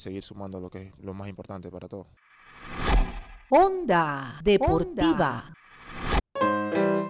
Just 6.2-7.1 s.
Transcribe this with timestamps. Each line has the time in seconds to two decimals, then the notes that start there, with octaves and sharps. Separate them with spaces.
6.35 C#5
6.41 G#2 C5
6.72 E3 G3